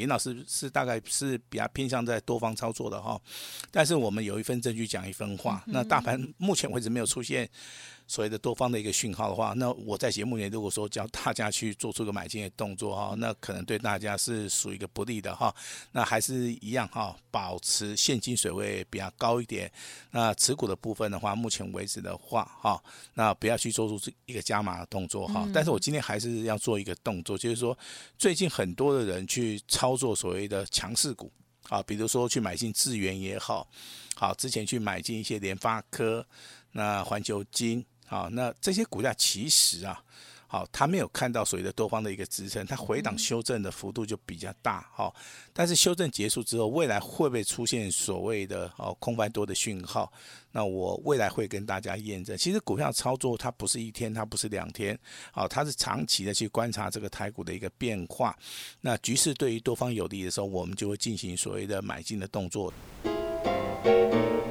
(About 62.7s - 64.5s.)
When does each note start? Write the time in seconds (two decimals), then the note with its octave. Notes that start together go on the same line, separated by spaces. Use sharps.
63.04 E4 F4 G#4
63.44 E2 G2 G3 C4 F5
63.84 A3 F#4 A#4 C#5 G5
64.11 A#2 A#3 D#4 A4 C#5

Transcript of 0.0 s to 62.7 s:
严老师是大概是比较偏向在多方操作的哈，但是我们有一份证据讲一分话，那大盘目前为止没有出现。所谓的多方的一个讯号的话，那我在节目里如果说教大家去做出个买进的动作哈，那可能对大家是属于一个不利的哈。那还是一样哈，保持现金水位比较高一点。那持股的部分的话，目前为止的话哈，那不要去做出一个加码的动作哈。但是我今天还是要做一个动作，就是说最近很多的人去操作所谓的强势股啊，比如说去买进智源也好，好之前去买进一些联发科、那环球金，啊，那这些股价其实啊，好，它没有看到所谓的多方的一个支撑，它回档修正的幅度就比较大，哈，但是修正结束之后，未来会不会出现所谓的哦空翻多的讯号？那我未来会跟大家验证。其实股票操作它不是一天，它不是两天，好，它是长期的去观察这个台股的一个变化。那局势对于多方有利的时候，我们就会进行所谓的买进的动作。